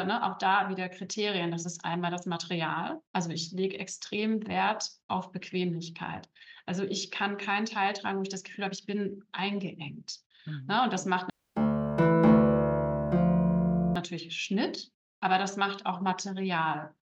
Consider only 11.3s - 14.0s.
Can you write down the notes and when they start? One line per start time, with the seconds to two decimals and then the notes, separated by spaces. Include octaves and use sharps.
11.56 D2
11.98 E3
12.23 D2
13.12 F3